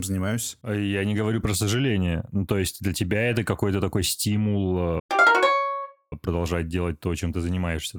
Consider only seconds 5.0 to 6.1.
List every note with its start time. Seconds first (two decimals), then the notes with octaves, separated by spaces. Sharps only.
5.11 G4
5.19 F5
5.27 A#4
5.35 F#4
5.43 C#5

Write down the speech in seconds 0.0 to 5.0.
занимаюсь. А я не говорю про сожаление. Ну, то есть для тебя это какой-то такой стимул